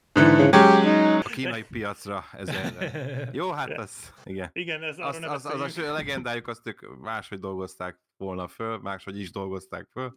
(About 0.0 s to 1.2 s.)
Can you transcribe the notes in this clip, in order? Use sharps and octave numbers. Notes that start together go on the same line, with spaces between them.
G#2 D3 E3
C#3
F#3 G#3 C#4 G4
D#4